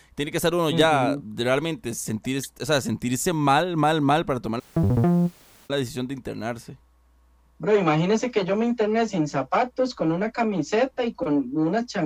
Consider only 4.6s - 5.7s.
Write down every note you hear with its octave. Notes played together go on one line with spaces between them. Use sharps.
E3
G2
B2
A#2
F3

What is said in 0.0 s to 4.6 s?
tiene que estar uno ya realmente sentir, o sea, sentirse mal, mal, mal para tomar